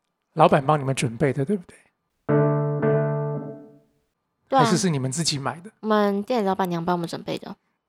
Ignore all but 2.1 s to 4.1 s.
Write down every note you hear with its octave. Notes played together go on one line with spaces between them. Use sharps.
D3 A3 D4
D3 A3 D4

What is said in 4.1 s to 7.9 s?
对啊还是，是你们自己买的？我们店里老板娘帮我们准备的，